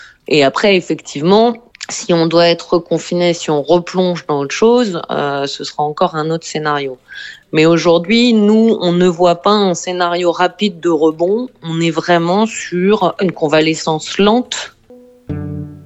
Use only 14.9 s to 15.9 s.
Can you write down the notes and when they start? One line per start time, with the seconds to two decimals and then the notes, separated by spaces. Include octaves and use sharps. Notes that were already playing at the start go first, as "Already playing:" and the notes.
Already playing: B3
15.29 F#2 D3